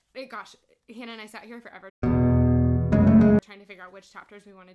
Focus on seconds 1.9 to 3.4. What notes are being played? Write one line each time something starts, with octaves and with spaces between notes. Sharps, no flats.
E2 B2
F#2 C#3 G#3
A3
G#3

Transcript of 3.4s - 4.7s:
trying to figure out which chapters we wanted